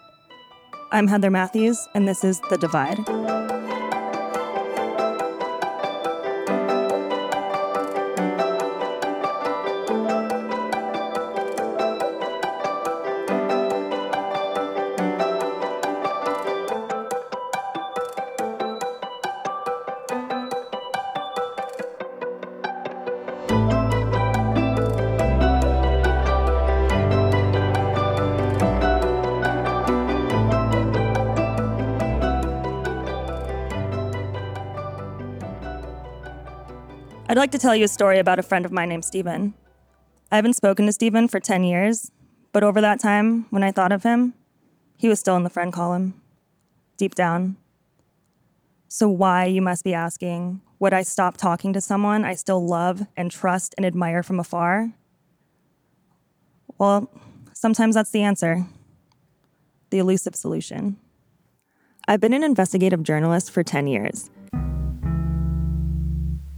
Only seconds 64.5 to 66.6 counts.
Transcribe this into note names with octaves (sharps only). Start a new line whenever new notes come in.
C2 D#3 B3
C#2 E3